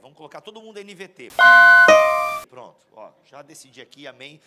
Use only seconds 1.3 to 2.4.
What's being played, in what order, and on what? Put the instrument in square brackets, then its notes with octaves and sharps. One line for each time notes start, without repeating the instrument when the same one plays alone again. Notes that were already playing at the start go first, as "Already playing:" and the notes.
[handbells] F5 C6 [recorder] F#6
[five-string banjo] D#5 [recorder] D6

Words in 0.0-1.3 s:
Vamos colocar todo mundo NVT.